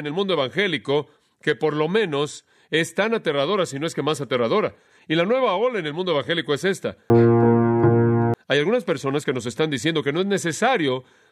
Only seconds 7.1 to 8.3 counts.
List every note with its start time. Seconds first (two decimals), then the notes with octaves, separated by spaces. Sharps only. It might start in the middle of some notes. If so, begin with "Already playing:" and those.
Already playing: A#2
7.43 A#3
7.83 A#2